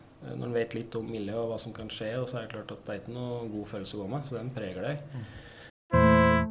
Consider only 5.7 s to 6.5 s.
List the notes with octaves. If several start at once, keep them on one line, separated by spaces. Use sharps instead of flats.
E2 A#2 A3 E4 C5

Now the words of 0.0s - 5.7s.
når du vet litt om miljøet og hva som kan skje, og så er det klart at det er ikke noe god følelse å gå med, så den preger deg.